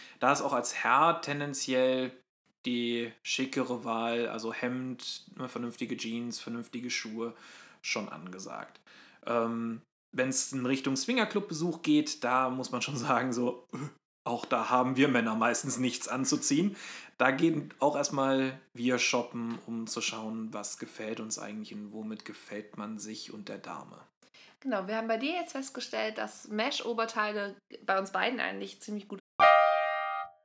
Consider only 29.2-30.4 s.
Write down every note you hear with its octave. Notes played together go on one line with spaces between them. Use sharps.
D#5 F5 G5 D6